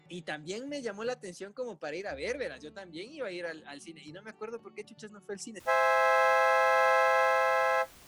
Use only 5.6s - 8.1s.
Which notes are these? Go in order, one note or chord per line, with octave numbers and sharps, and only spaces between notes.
C5 E5 G#5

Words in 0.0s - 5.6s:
Y también me llamó la atención como para ir a ver, verás. Yo también iba a ir al, al cine. Y no me acuerdo por qué chuchas no fue al cine.